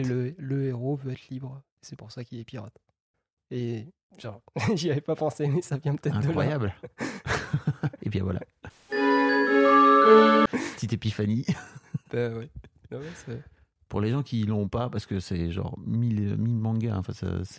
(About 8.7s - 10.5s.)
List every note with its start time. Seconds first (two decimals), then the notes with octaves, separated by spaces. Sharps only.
8.92 C#4 G#4 B4 A6
9.10 A6
9.29 G#6
9.47 C#4 G#4 C#5 E6
9.65 D6
9.84 E6
10.02 A3 D4 A4 C#5 F#6
10.21 F#6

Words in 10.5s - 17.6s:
petite épiphanie. Bah ouais. Ah ouais, c'est- Pour les gens qui l'ont pas, parce que c'est genre 1000, 1000 mangas, enfin ça-